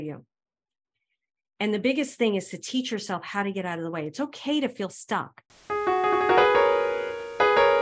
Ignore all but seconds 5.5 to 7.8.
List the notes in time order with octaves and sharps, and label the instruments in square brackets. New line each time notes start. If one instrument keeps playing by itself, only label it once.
[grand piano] G#4
F#4
G#4
F#4
G#4
F#4 A#4
G#4 B4
A#4 C#5
G#4 B4
A#4 C#5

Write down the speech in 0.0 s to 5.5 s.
you? And the biggest thing is to teach yourself how to get out of the way. It's okay to feel stuck.